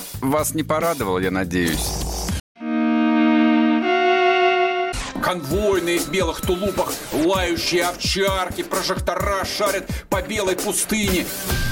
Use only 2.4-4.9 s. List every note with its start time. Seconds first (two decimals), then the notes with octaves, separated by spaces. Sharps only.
2.62 A#3 D#4
3.85 F#4 F5